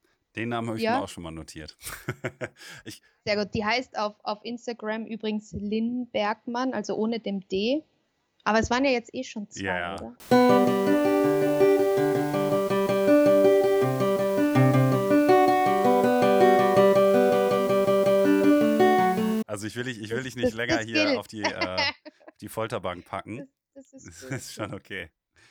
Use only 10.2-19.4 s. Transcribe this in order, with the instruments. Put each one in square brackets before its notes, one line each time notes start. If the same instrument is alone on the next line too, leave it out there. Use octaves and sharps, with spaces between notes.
[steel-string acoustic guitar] B3
G3
G3
D4
G4
D3
D4
G4
G4
D3
D3
G3
G3
G3
G3
D4
G3
G4
G4
C3
G3
G3
D4
C3
C3
G3
D4
F#4
F#4
G3
B3
B3
G3
F#4
G3
G3
G3
B3
G3
G3
G3
G3
G3
D4
D4
A3
F#4
F#3
A3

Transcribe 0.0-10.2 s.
Den Namen habe ich ja. mir auch schon mal notiert. ich, Sehr gut. Die heißt auf, auf Instagram übrigens Lynn Bergmann, also ohne dem D. Aber es waren ja jetzt eh schon zwei, ja, oder?